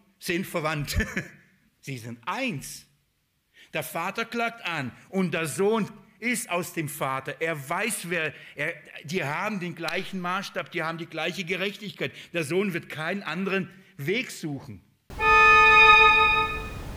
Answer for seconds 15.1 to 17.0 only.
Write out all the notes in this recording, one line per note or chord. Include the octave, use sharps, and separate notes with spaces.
A4 D#6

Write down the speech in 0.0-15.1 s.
sind verwandt. Sie sind eins. Der Vater klagt an und der Sohn ist aus dem Vater. Er weiß, wer, er, die haben den gleichen Maßstab, die haben die gleiche Gerechtigkeit. Der Sohn wird keinen anderen Weg suchen.